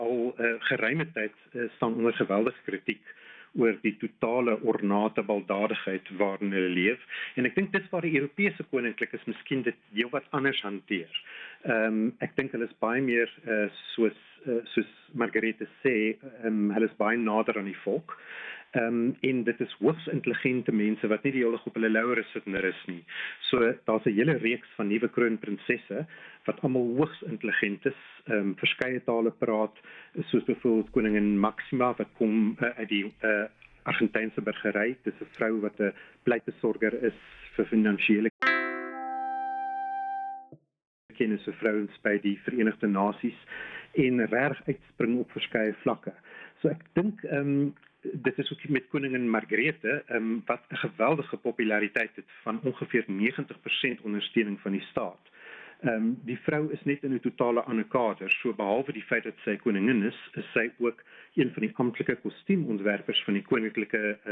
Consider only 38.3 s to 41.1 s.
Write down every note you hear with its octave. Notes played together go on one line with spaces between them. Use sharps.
C4 E4 F#4
G5